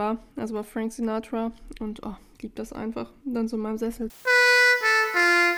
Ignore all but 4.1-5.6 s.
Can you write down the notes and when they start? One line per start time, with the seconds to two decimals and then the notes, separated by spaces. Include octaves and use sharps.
4.27 B4
4.83 A4
5.15 F4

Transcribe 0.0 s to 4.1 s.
war. Also war Frank Sinatra. Und oh, ich liebe das einfach, dann so in meinem Sessel